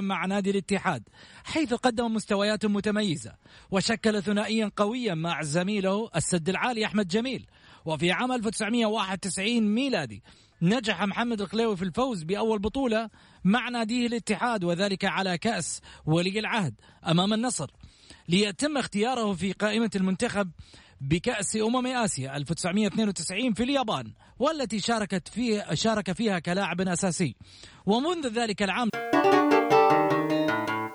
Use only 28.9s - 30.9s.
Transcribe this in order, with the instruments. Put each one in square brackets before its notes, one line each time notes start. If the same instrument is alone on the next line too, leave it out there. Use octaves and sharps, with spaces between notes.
[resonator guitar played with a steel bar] A#3
D4 E4 F#4
G4
D4 F#4 G#4
A#3 G4 A4
G3 G4 A4
D#3
D#3
D#4
A2
A2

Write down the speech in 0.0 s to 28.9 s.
مع نادي الاتحاد حيث قدم مستويات متميزة وشكل ثنائيا قويا مع زميله السد العالي أحمد جميل. وفي عام 1991 ميلادي نجح محمد الخليوي في الفوز بأول بطولة مع ناديه الاتحاد وذلك على كأس ولي العهد أمام النصر ليتم اختياره في قائمة المنتخب بكأس أمم آسيا 1992 في اليابان والتي شاركت فيه شارك فيها كلاعب أساسي. ومنذ ذلك العام